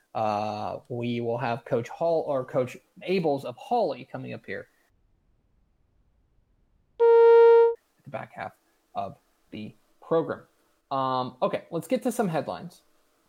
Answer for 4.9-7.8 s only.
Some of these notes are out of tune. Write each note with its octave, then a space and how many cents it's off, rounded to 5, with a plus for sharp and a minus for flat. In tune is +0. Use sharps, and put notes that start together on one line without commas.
A#4 -10